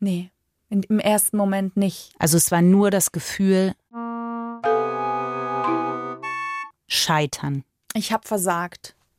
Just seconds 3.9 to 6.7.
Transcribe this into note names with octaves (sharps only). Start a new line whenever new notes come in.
A#3
C3 B3 A4 F5 G#5
E4 C6
A5 C#6